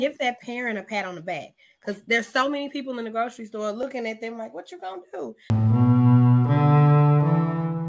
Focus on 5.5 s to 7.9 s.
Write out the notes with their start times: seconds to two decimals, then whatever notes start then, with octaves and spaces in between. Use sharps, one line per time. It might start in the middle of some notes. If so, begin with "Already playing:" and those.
Already playing: A2
5.72 B2
6.48 D3
7.23 E3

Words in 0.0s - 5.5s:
give that parent a pat on the back because there's so many people in the grocery store looking at them like what you gonna do